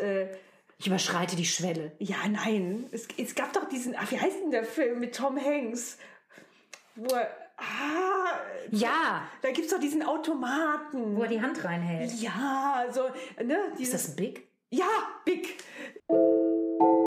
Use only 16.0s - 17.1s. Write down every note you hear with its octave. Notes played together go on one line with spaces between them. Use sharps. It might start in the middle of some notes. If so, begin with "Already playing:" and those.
E4 A4 C5 E5
E4 A4 C5 F#5 A5